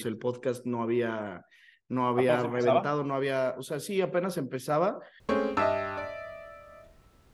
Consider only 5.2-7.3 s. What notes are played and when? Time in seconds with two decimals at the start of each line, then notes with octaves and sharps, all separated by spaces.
5.29 G#3 A3 C4 C#4 C#6
5.57 G2 D#5 E5 E6
5.97 D5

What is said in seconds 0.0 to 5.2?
el podcast no había, no había reventado, no había, o sea, sí, apenas empezaba.